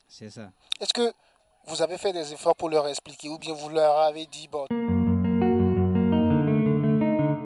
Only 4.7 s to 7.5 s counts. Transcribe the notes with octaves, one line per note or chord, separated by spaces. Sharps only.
A#3
F#2
F#2
A#3
F#4
F#2
F#2
A#3
D#4
D3
A3
D3
A3
D#4
D3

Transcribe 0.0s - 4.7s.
C'est ça. Est-ce que vous avez fait des efforts pour leur expliquer ou bien vous leur avez dit, bon,